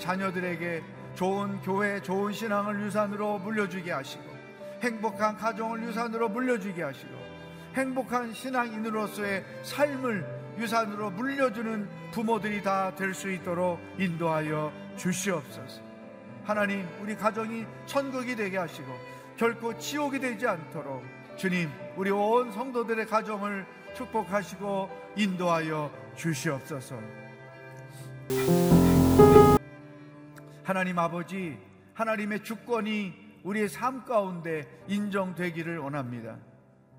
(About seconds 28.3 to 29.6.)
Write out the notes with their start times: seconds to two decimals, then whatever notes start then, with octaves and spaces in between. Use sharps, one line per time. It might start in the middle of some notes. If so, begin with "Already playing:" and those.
Already playing: C3
28.48 F3
28.71 F1
28.96 F2
29.19 G1 G#4
29.35 G#4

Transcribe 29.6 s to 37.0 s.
하나님 아버지, 하나님의 주권이 우리의 삶 가운데 인정되기를 원합니다.